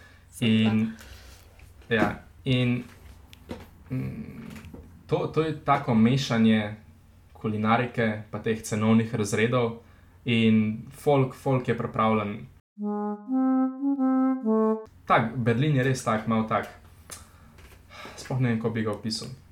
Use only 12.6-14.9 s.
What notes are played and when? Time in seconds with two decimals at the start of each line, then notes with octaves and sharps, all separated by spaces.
12.78 G#3
13.28 C4
13.80 C#4
13.97 C4
14.43 A3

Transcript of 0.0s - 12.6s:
In, ja, in mm, to, to je tako mešanje kulinarike, pa teh cenovnih razredov. In folk, folk je pripravljen.